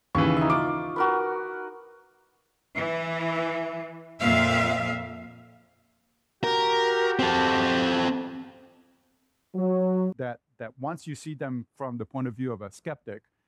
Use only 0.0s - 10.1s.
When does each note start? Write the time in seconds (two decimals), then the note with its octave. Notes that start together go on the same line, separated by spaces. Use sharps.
0.15 D#2 C#3 E3 C#6
0.37 D#4 E5
0.50 F4 D6
0.96 F#4 A#4 B4
2.77 E3
4.22 F2 A#2 E5 F5
6.44 F#4 G4 A#4
7.19 C4 A4
9.55 F#3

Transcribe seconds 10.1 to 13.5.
That that once you see them from the point of view of a skeptic,